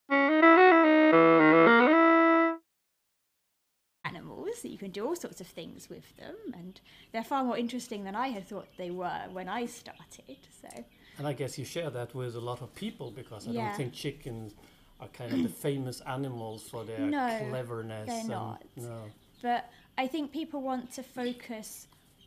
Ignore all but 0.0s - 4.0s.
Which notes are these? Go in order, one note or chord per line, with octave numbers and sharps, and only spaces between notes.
C#4
D#4
E4
F#4
E4
D#4
E3
D#3
E3
A#3
B3
D#4
E4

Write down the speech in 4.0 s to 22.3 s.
animals, you can do all sorts of things with them, and they're far more interesting than I had thought they were when I started. So. And I guess you share that with a lot of people because I yeah. don't think chickens are kind of the famous animals for their no, cleverness. They're not. No. But I think people want to focus